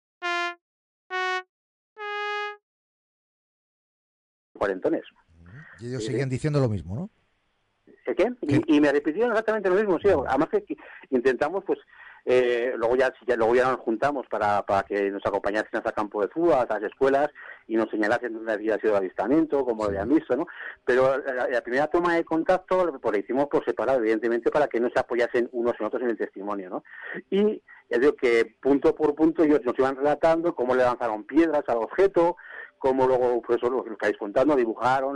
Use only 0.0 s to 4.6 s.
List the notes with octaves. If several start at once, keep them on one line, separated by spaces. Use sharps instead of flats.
F4
F#4
G#4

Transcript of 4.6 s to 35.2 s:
cuarentones. Y ellos seguían diciendo lo mismo, ¿no? ¿Qué? ¿Qué? Y, y, me repitieron exactamente lo mismo, sí. Además que intentamos, pues, eh, luego ya, ya luego ya nos juntamos para, para que nos acompañasen hasta el campo de fútbol, a las escuelas, y nos señalasen dónde había sido el avistamiento, como lo habían visto, ¿no? Pero la, la, primera toma de contacto, pues la hicimos por separado, evidentemente, para que no se apoyasen unos en otros en el testimonio, ¿no? Y ya digo que punto por punto ellos nos iban relatando cómo le lanzaron piedras al objeto, cómo luego, pues eso, lo que estáis contando, dibujaron,